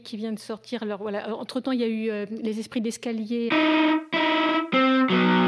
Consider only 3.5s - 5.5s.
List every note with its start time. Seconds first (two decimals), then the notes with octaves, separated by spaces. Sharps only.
3.52 D#4 E4
4.14 D#4 E4
4.74 C4
5.10 F#3 B3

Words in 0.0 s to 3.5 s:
qui vient de sortir, alors voilà, entre-temps, il y a eu euh, Les Esprits d'escalier